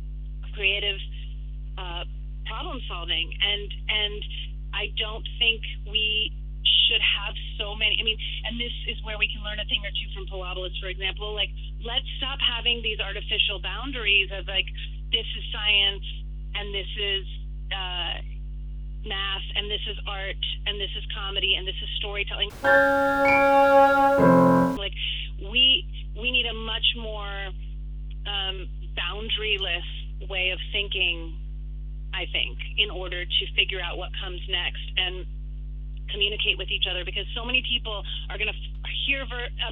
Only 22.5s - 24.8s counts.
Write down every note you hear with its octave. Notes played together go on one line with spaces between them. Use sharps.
C#4 C#5 G6 A6
C#7 D7
F1 C5